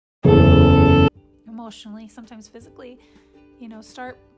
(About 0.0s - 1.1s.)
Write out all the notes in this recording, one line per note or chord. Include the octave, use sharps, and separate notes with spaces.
F#1 E2 C#3 A4